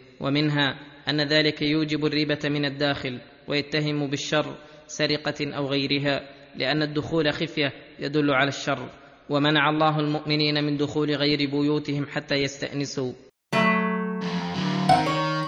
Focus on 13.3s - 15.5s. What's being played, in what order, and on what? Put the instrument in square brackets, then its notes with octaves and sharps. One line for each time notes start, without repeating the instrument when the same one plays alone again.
[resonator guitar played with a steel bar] F#3 A3
[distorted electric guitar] F2
D3 F#3
[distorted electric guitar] D#3 [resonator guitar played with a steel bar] C4 [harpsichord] F#5
[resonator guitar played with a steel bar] C#5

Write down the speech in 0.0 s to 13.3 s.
ومنها أن ذلك يوجب الريبة من الداخل ويتهم بالشر سرقة أو غيرها لأن الدخول خفية يدل على الشر ومنع الله المؤمنين من دخول غير بيوتهم حتى يستأنسوا